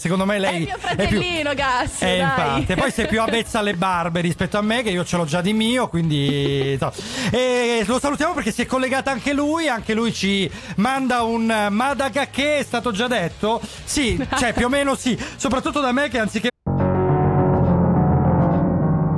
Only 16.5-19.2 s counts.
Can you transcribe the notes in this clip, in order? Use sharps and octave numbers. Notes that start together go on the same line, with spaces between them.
F#1
F#2
F#3
D3
F#1
F#2
F1
F2
G#3
D3
F1
F2
G#1
F#2
G#1
D#3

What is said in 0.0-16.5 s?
secondo me lei È il mio fratellino, Gas. Eh, infatti, poi sei più avvezza alle barbe rispetto a me, che io ce l'ho già di mio, quindi e lo salutiamo perché si è collegato anche lui, anche lui ci manda un Madagascar, è stato già detto? Sì, cioè più o meno sì, soprattutto da me che anziché